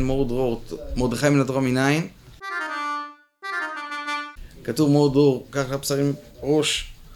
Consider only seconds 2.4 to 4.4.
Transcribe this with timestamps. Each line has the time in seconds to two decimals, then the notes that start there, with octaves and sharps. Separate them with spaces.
2.42 G4
2.51 F4
2.60 D#4
2.69 D4
3.44 G4
3.52 F4
3.61 D#4
3.76 D4
3.91 D4
4.07 D4